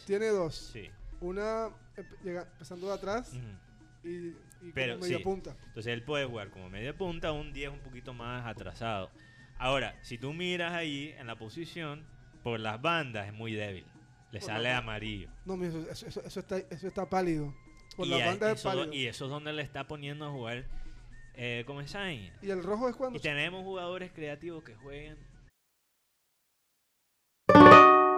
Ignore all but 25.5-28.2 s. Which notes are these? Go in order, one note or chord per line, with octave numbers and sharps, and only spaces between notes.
D5
D4
F#4
D5
D#5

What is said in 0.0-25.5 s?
Tiene dos. Sí. Una llega- empezando de atrás y, y Pero como media sí. punta. Entonces él puede jugar como media punta, un 10 un poquito más atrasado. Ahora, si tú miras ahí en la posición, por las bandas es muy débil. Le Por sale amarillo. No, mira, eso, eso- eso- está, eso está pálido. Por y, la a- banda es pálido. y eso es donde le está poniendo a jugar eh, como. Y el rojo es cuando. Y tenemos jugadores creativos que juegan